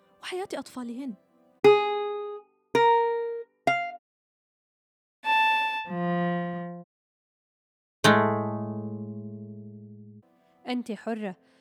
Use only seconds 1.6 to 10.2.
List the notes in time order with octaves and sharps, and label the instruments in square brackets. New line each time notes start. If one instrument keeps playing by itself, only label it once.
[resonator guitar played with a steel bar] G#4
A#4
F5
[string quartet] A5
F3
[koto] A2 G#3 A3